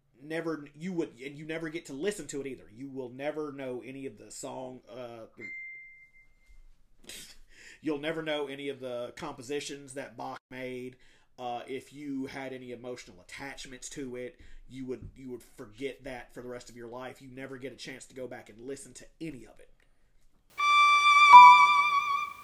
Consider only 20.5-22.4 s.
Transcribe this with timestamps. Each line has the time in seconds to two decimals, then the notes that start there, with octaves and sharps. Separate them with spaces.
20.60 D6
21.33 B5